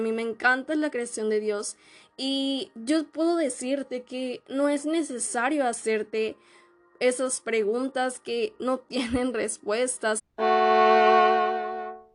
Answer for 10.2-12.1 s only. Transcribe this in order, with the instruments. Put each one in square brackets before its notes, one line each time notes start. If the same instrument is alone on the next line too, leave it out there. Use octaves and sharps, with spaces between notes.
[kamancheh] A3 F#4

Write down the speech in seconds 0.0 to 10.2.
A mí me encanta la creación de Dios. Y yo puedo decirte que no es necesario hacerte esas preguntas que no tienen respuestas.